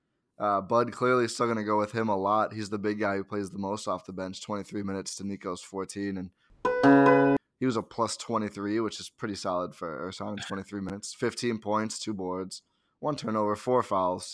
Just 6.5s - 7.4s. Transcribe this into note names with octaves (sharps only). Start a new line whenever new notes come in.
B4
C#3
B4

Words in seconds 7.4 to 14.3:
he was a plus 23, which is pretty solid for Ersan in 23 minutes. 15 points, two boards, one turnover, four fouls.